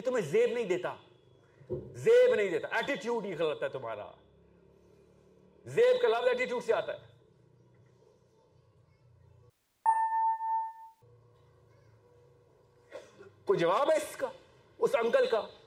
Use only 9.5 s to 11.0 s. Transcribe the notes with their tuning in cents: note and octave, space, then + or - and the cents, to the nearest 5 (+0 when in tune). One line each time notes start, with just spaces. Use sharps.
A5 +30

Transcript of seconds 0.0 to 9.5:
تمہیں زیب نہیں دیتا۔ زیب نہیں دیتا ایٹیٹیوڈ ہی غلط ہے تمہارا۔ زیب کا لفظ ایٹیٹیوڈ سے آتا ہے۔